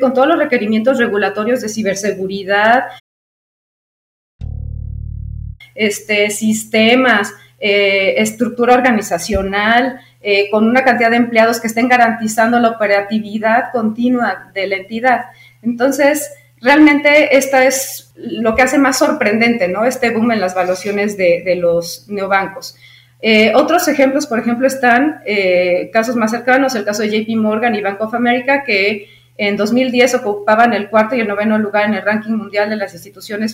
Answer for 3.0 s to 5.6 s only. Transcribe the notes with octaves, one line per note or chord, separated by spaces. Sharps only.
D1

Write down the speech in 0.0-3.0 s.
con todos los requerimientos regulatorios de ciberseguridad,